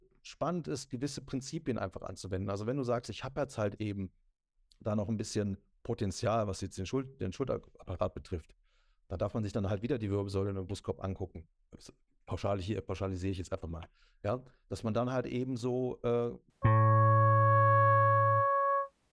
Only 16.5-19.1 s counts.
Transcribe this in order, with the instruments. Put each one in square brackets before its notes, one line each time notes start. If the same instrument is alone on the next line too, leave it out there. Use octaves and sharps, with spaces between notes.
[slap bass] A2 [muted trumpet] C#5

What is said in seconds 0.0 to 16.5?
spannend ist, gewisse Prinzipien einfach anzuwenden. Also wenn du sagst, ich habe jetzt halt eben da noch ein bisschen Potenzial, was jetzt den, Schul den Schulterapparat betrifft, da darf man sich dann halt wieder die Wirbelsäule und den Brustkorb angucken. Pauschal hier, pauschalisiere ich jetzt einfach mal. Ja, dass man dann halt eben so äh,